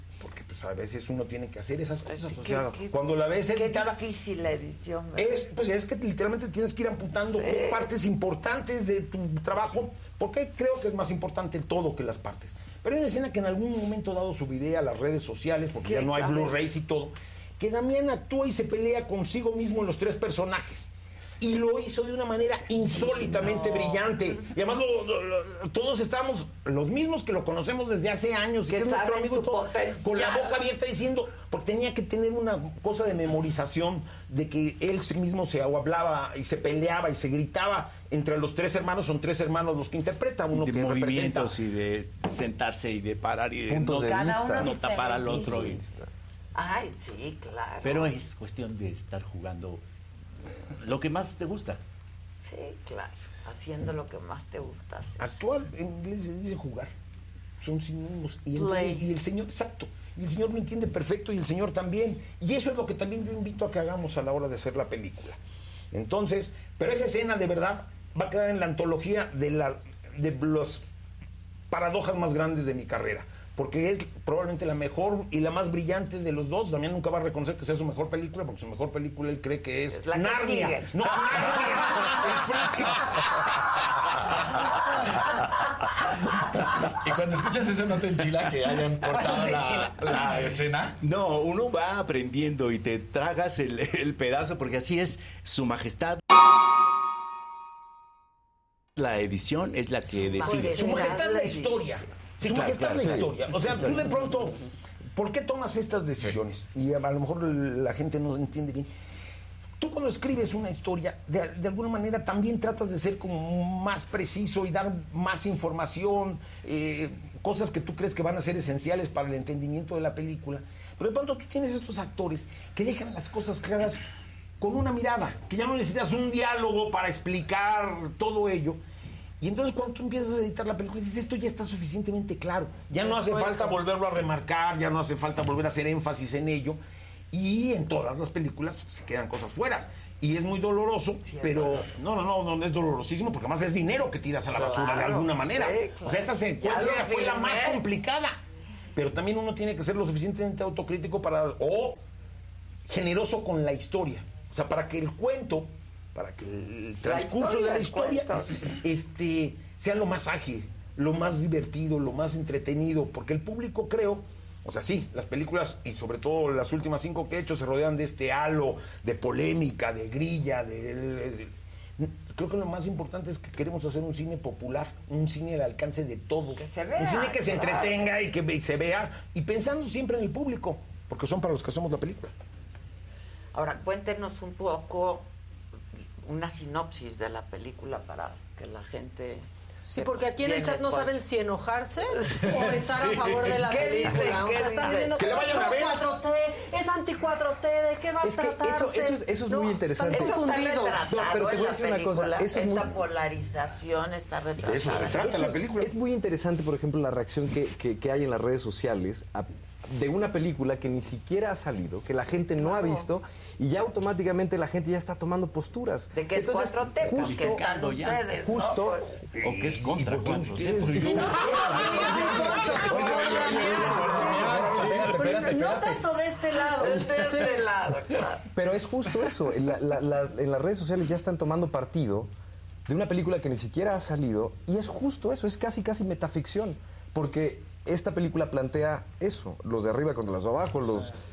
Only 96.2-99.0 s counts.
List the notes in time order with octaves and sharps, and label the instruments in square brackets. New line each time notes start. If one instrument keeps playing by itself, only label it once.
[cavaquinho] A#5 C#6 D#6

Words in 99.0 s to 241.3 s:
la edición es la que decide. Su majestad la historia. Su majestad la historia. O sea, tú de pronto, ¿por qué tomas estas decisiones? Y a lo mejor la gente no entiende bien. Tú cuando escribes una historia, de, de alguna manera también tratas de ser como más preciso y dar más información, eh, cosas que tú crees que van a ser esenciales para el entendimiento de la película. Pero de pronto tú tienes estos actores que dejan las cosas claras con una mirada, que ya no necesitas un diálogo para explicar todo ello. Y entonces cuando tú empiezas a editar la película, dices, esto ya está suficientemente claro. Ya no hace falta volverlo a remarcar, ya no hace falta volver a hacer énfasis en ello. Y en todas las películas se quedan cosas fuera. Y es muy doloroso, pero no, no, no, no es dolorosísimo porque además es dinero que tiras a la basura de alguna manera. sí, claro. O sea, esta secuencia fue la más complicada. Pero también uno tiene que ser lo suficientemente autocrítico para, o generoso con la historia. O sea, para que el cuento, para que el La transcurso historia, de la historia este, sea lo más ágil, lo más divertido, lo más entretenido, porque el público creo, o sea, sí, las películas y sobre todo las últimas cinco que he hecho se rodean de este halo de polémica, de grilla, de... de- Creo que lo más importante es que queremos hacer un cine popular, un cine al alcance de todos. se vea, un cine que se claro. entretenga y que se vea, y pensando siempre en el público, porque son para los que hacemos la película. Ahora, cuéntenos un poco una sinopsis de la película para que la gente. Sí, porque aquí en el chat no saben si enojarse o Sí. estar a favor de la ¿Qué película. ¿Qué están dicen? diciendo Que que, la vayan a ver. 4T, es anti 4T, ¿de qué va a Es que eso, tratarse? eso, es- eso es No, muy interesante. Eso está retratado No, pero te en voy a la decir una cosa, película. eso es Esta muy- polarización está retratada. Eso es- Es muy interesante, por ejemplo, la reacción que, que- que hay en las redes sociales a- de una película que ni siquiera ha salido, que la gente no ha visto, y ya automáticamente la gente ya está tomando posturas. De que es 4T, pues, que están ustedes, ¿no? Justo. O que es contra ¿Y por qué 4T, ustedes? porque- Y no- No tanto de este lado. De este lado, claro. Pero es justo eso. En, la- la- la- en las redes sociales ya están tomando partido de una película que ni siquiera ha salido. Y es justo eso, es casi, casi metaficción. Porque esta película plantea eso: los de arriba contra los de abajo, los